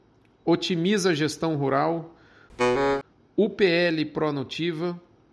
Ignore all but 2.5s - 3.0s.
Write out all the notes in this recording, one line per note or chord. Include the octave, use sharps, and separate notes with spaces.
B2
C#3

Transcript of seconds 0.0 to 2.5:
Otimiza Gestão Rural,